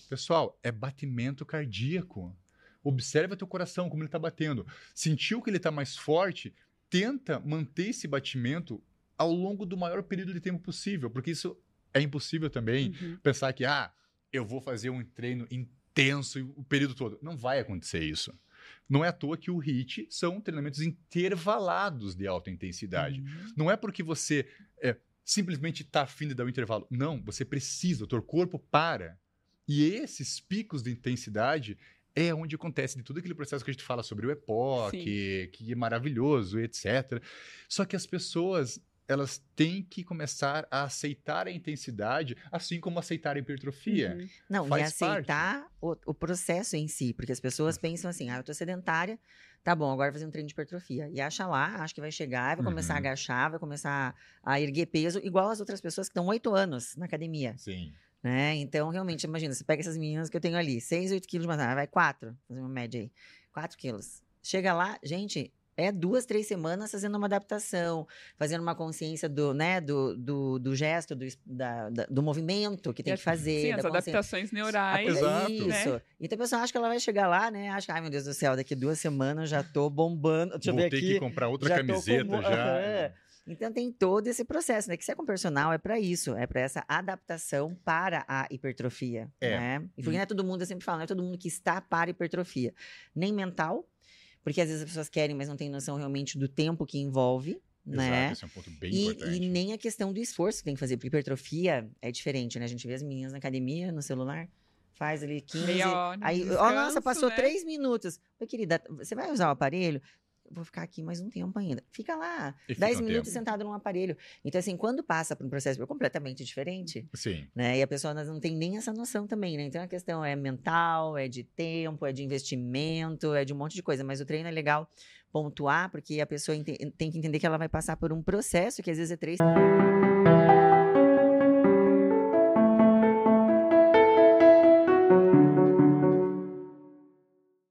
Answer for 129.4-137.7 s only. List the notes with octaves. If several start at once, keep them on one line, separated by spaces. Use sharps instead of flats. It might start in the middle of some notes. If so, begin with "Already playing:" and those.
Already playing: E3
G3
G3
G3
E3
G4
G4
C#4
C#4
C#4
G3
C#4
A4
E4
A3
A3
A4
A3
E4
E4
A4
E4
E4
E4
F#4
F#3
D3
F#3
D3
F#3